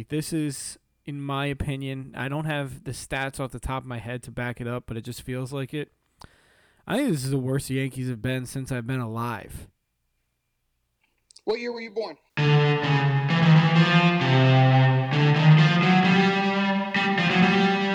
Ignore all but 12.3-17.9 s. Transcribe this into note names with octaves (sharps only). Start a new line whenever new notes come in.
D3
C#3
E3
D#3
E3
F3
C3
D3
D#3
F3
F#3
G3
G3
F3
F#3
G3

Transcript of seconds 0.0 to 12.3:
This is, in my opinion, I don't have the stats off the top of my head to back it up, but it just feels like it. I think this is the worst the Yankees have been since I've been alive. What year were you born?